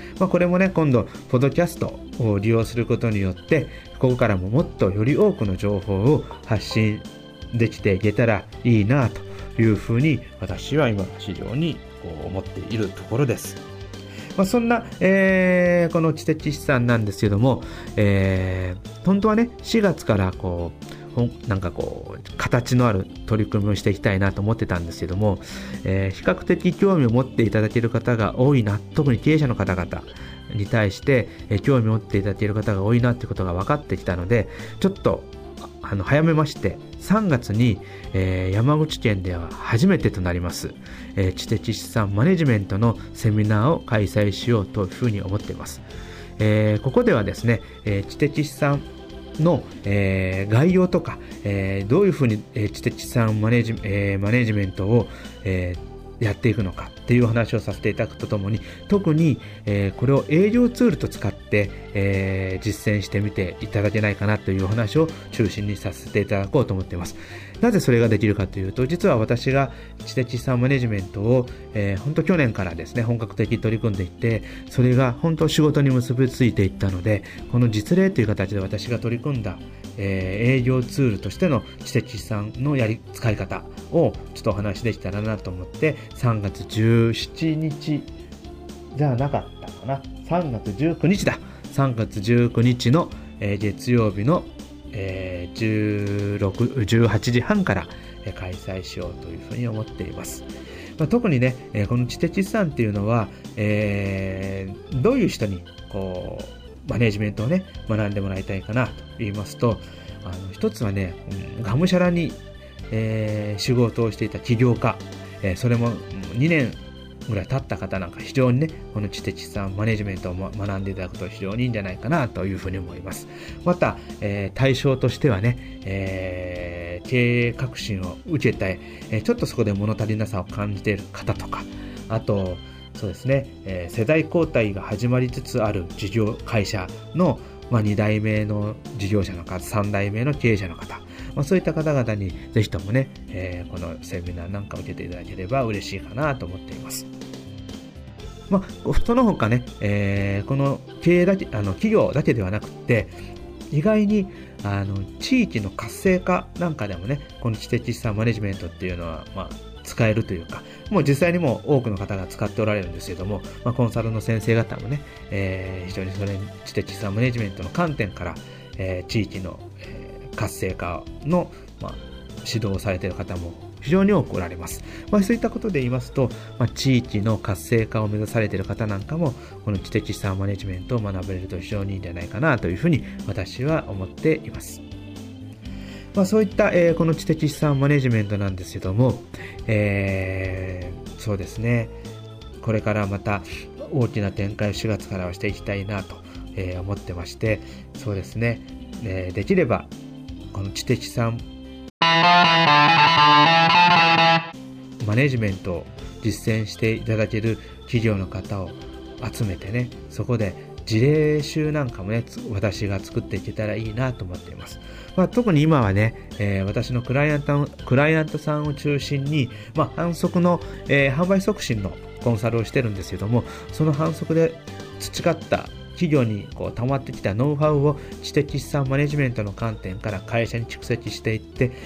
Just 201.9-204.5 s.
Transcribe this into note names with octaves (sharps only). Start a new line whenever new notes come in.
E3
F3
E3
D3
E3
D3
E3
D3
E3
E3
F3
F3
E3
E3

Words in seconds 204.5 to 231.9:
マネジメントを実践していただける企業の方を集めてね、そこで事例集なんかもね、私が作っていけたらいいなと思っています。まあ、特に今はね、えー、私のクライアント、クライアントさんを中心に、まあ、反則の、えー、販売促進のコンサルをしてるんですけども、その反則で培った企業にこう溜まってきたノウハウを知的資産マネジメントの観点から会社に蓄積していって、